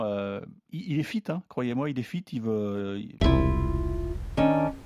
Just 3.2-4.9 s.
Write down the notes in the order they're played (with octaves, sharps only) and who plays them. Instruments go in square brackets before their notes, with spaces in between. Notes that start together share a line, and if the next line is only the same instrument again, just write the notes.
[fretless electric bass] E1 C2 [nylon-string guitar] E4 F4 E5
[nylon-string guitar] D#3 C#4 D4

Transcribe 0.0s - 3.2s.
Euh, il, est fit, hein, croyez-moi, il est fit. Il veut,